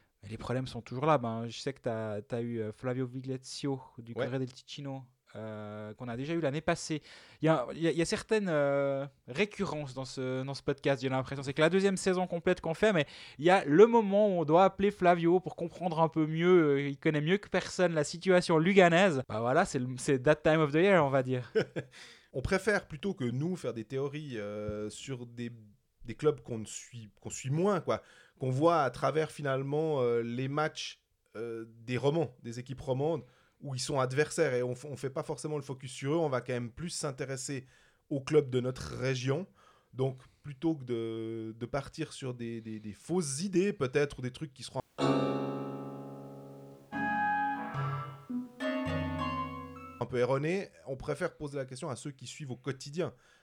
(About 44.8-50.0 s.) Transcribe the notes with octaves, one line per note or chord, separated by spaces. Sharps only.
C#2 C3 C4 F#4
F#2 C#3 A3 G5 G#5
B2 D#3 E3
G#1 C#3 E6
B3
C4 D4 D#4 C#5
F2 D#3 B3 D4 D#4 C#5
B3 C#5 C6
E6